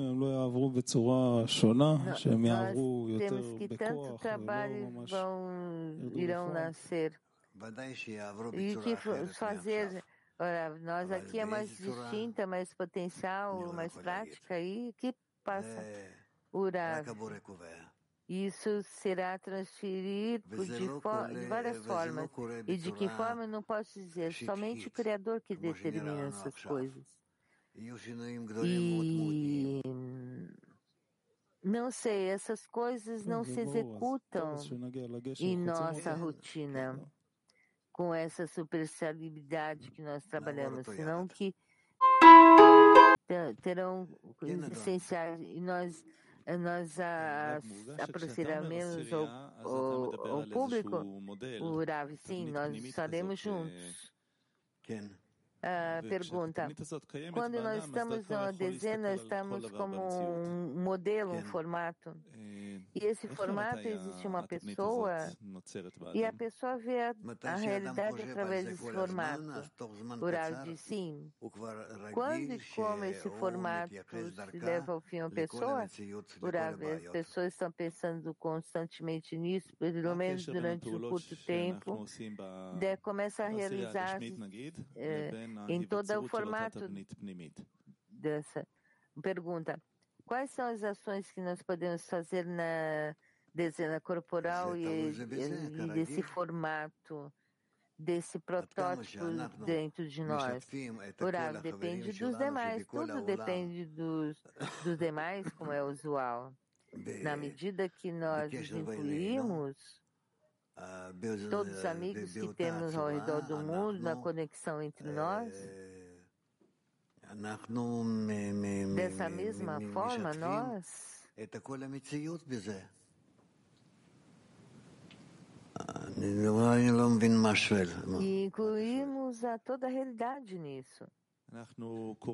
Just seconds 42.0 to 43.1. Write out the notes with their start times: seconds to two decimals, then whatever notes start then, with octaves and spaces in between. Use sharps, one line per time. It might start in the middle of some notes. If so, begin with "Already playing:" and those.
Already playing: C5
42.22 E4
42.58 G#4
42.95 C5